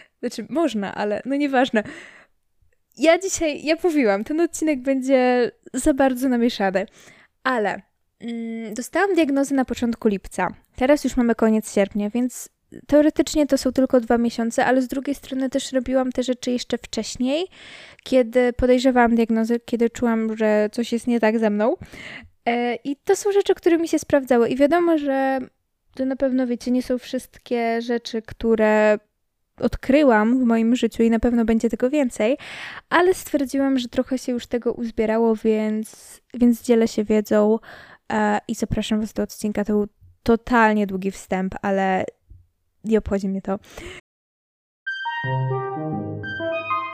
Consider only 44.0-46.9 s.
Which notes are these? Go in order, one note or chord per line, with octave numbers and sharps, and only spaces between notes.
G6
A#5
C3
G4
D#3
G#2
G6
E4
D#6
C6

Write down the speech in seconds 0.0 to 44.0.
Znaczy, można, ale no nieważne. Ja dzisiaj, ja mówiłam, ten odcinek będzie za bardzo namieszany, ale mm, dostałam diagnozę na początku lipca. Teraz już mamy koniec sierpnia, więc teoretycznie to są tylko dwa miesiące, ale z drugiej strony też robiłam te rzeczy jeszcze wcześniej, kiedy podejrzewałam diagnozę, kiedy czułam, że coś jest nie tak ze mną. E, I to są rzeczy, które mi się sprawdzały. I wiadomo, że to na pewno, wiecie, nie są wszystkie rzeczy, które odkryłam w moim życiu i na pewno będzie tego więcej, ale stwierdziłam, że trochę się już tego uzbierało, więc, więc dzielę się wiedzą e, i zapraszam Was do odcinka. To był totalnie długi wstęp, ale nie obchodzi mnie to.